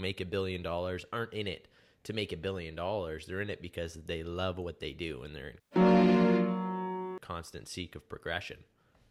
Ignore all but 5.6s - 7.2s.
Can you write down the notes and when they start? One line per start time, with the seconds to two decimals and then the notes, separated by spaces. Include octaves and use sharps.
5.76 F3 F#3 A#3 D4 F4 A#4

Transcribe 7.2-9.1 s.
constant seek of progression.